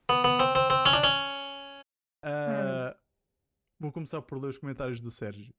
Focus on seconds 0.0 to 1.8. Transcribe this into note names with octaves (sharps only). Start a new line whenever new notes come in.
B3
B3
C4
C4
C4
C#4
D4
C#4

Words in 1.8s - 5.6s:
Uh, Vou começar por ler os comentários do Sérgio.